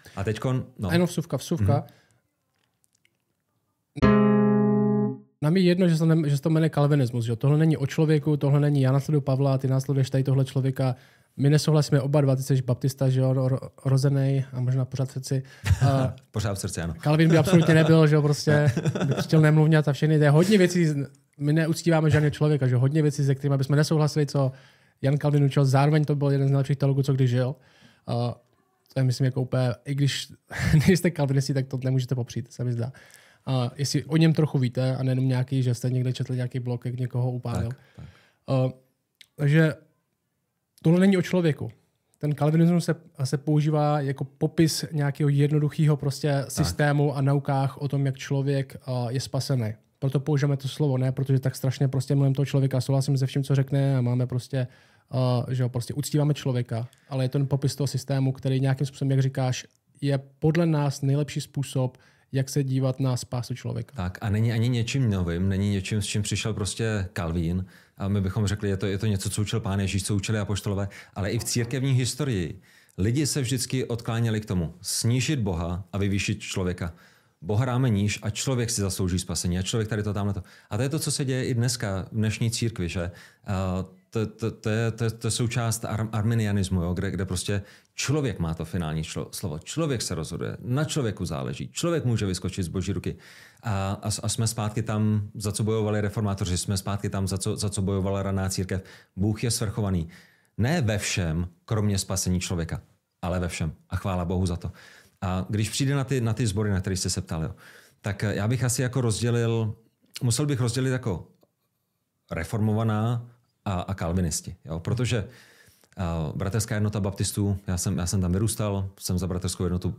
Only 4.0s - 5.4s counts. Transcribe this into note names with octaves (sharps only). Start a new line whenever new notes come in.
C3 G#3